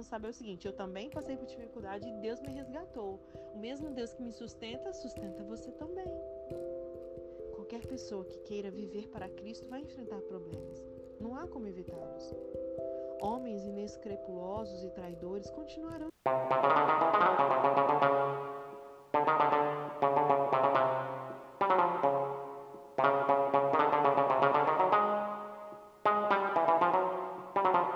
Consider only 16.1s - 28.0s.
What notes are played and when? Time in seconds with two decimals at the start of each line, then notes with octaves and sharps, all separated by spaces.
16.26 C3
16.51 C3
16.63 C#3
16.70 D#3
16.76 D3
16.88 D#3
17.01 E3
17.13 G#3
17.21 F3
17.26 F#3
17.39 C#3
17.51 C3
17.64 C#3
17.77 C#3
17.89 D3
18.02 C#3
19.14 D3
19.27 D#3
19.40 D3
19.52 D3
20.02 C#3
20.16 D3
20.30 C#3
20.53 C3
20.64 C#3
20.75 C3
21.61 G3
21.70 F#3
21.78 F3
22.03 C#3
22.98 C3
23.04 C#3
23.29 C#3
23.54 C#3
23.73 D#3
23.79 D3
23.92 D3
24.05 C#3
24.17 C#3
24.30 C3
24.42 C#3
24.54 D3
24.67 D#3
24.79 F#3
24.92 G#3
26.06 G#3
26.31 G3
26.56 E3
26.68 E3
26.81 F3
26.94 F#3
27.56 G3
27.65 F#3
27.74 F3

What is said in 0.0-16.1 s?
saber o seguinte: eu também passei por dificuldade e Deus me resgatou. O mesmo Deus que me sustenta, sustenta você também. Qualquer pessoa que queira viver para Cristo vai enfrentar problemas. Não há como evitá-los. Homens inescrupulosos e traidores continuarão